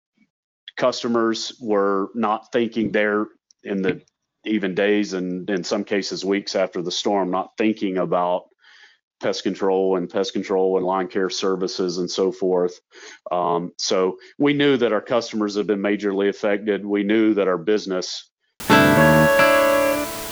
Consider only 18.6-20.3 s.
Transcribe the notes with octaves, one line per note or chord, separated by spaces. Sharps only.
D2 G2 C3 A3 D4 E4
D#2 C#5
D4 E4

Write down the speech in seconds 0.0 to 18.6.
customers were not thinking there in the even days and in some cases weeks after the storm, not thinking about pest control and pest control and lawn care services and so forth. Um, so we knew that our customers had been majorly affected. We knew that our business